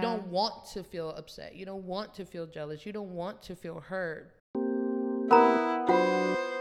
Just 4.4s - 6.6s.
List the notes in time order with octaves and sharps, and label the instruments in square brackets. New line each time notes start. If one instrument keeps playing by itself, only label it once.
[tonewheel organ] A#3 C4 G4
[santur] B3 [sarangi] E4 [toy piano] A#4 A#5
[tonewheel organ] F#3 D4 F#4 [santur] B3 [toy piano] F4 F#5 [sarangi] C5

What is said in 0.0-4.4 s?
You don't want to feel upset. You don't want to feel jealous. You don't want to feel hurt.